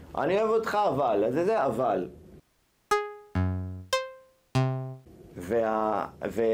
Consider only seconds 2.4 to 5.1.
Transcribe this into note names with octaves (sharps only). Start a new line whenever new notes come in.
G#4
F#2
C5
C3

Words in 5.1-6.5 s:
וה... ו...